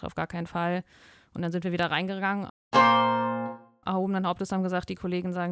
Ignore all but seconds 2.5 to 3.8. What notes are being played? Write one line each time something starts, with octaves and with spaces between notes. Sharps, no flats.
A#2 A#3 C5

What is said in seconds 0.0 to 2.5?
auf gar keinen Fall. Und dann sind wir wieder reingegangen,